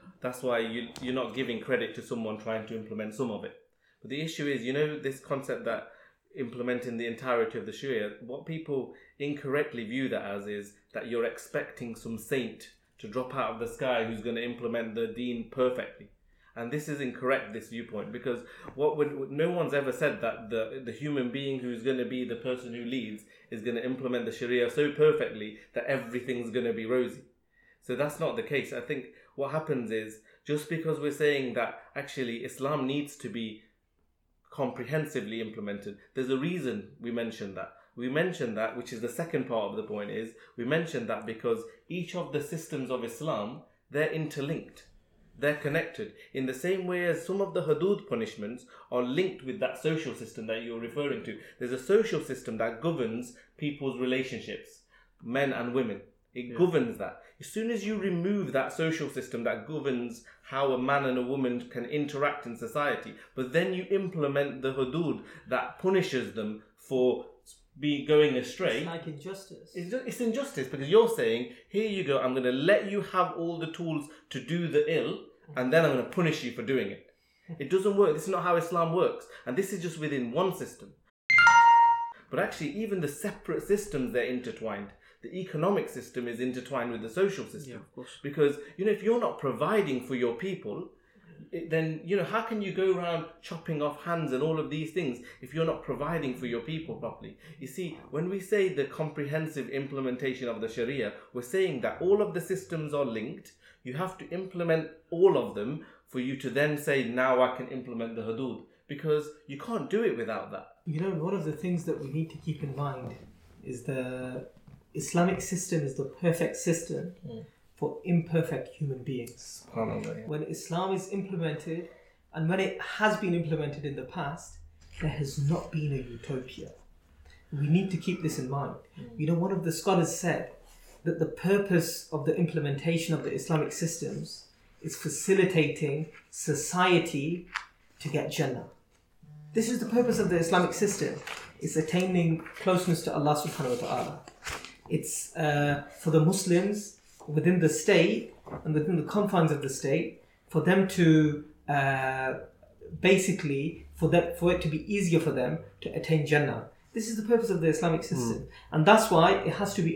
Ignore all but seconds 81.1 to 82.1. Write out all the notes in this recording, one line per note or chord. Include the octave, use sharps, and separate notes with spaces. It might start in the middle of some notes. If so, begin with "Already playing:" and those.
C7
F6
A#5